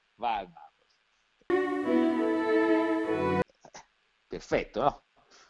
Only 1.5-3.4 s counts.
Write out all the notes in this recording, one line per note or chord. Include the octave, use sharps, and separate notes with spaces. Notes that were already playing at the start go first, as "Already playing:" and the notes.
Already playing: D4 F#4
B3 E4
E4 A4
F#2 D3 F#3 F#4 B4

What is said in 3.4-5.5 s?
Perfetto, no?